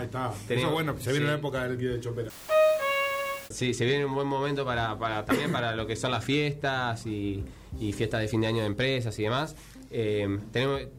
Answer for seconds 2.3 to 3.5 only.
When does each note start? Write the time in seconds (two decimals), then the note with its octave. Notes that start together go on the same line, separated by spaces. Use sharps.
2.49 D#5
2.80 C#5